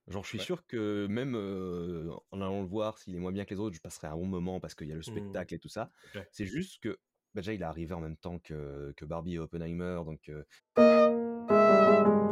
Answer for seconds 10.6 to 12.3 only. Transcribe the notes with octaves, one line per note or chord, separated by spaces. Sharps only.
A#3 D#5
G#3 E5
G3
G#3
G#3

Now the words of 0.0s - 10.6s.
Genre je suis sûr que même euh, en allant le voir, s'il est moins bien que les autres, je passerai un bon moment parce qu'il y a le mmh. spectacle et tout ça. C'est juste que bah, déjà il est arrivé en même temps que, que Barbie et Oppenheimer, donc euh,